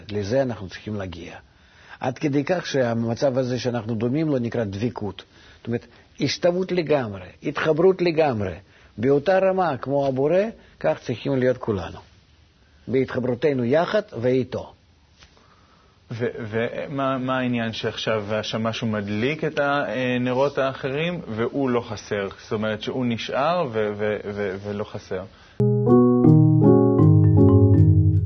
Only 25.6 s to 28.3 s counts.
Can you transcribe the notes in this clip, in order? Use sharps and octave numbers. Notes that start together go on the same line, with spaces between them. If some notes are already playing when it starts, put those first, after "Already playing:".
Already playing: B2 G#3
B3 F#4
A#2 D#3
G#3 C#4 F#4
G#2 D#3
F#2
G#3 C#4 F#4
G#2
F#2 D#3